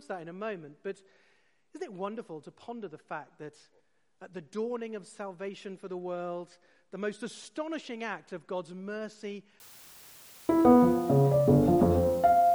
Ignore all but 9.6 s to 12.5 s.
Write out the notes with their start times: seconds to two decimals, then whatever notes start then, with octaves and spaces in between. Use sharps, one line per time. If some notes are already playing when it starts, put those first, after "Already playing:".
10.49 E4
10.65 B3
10.82 F3
11.10 C#3
11.31 D5
11.48 G1
11.67 F3
11.81 F2
11.95 C4
12.24 F5